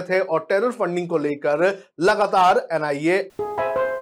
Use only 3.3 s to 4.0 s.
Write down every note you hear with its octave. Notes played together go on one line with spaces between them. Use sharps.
G#4
C5 E5 G#5 B5
C5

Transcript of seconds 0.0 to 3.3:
थे और टेरर फंडिंग को लेकर लगातार एनआईए